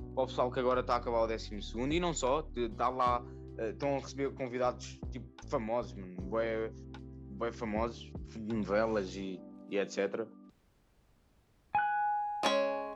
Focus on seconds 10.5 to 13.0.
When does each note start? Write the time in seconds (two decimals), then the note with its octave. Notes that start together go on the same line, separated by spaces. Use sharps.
11.75 G#5 F#6
12.43 G#3 C#4 C#5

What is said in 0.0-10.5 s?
Para o pessoal que agora está a acabar o 12 e não só, está lá, uh, estão a receber convidados tipo famosos, mano, bué, bué famosos, novelas e, e etc.